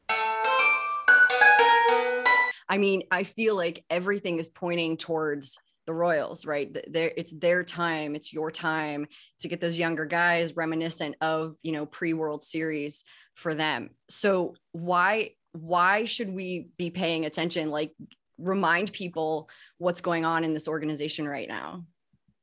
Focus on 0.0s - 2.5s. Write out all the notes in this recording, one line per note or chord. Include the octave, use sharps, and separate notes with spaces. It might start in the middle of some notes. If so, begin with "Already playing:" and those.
A3
C5
D6
F#6
B3
G#5
A#4
B3
B5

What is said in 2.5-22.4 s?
I mean, I feel like everything is pointing towards the Royals, right? There, it's their time, it's your time to get those younger guys reminiscent of you know pre World Series for them. So why why should we be paying attention? Like, remind people what's going on in this organization right now.